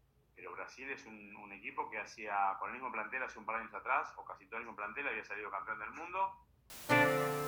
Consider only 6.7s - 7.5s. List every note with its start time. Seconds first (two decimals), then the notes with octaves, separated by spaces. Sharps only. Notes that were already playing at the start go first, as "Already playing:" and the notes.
6.90 D3 F3 C4 D4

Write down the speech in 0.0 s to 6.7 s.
pero Brasil es un, equipo que hacía con el mismo plantel hace un par de años atrás, o casi todo el mismo plantel, había salido campeón del mundo,